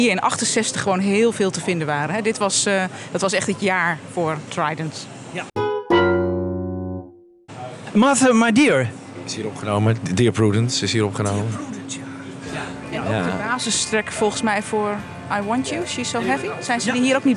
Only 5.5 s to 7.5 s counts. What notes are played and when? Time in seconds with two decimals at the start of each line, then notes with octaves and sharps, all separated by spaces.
5.56 G#4 B4
5.90 F#2 F4 A#4 B5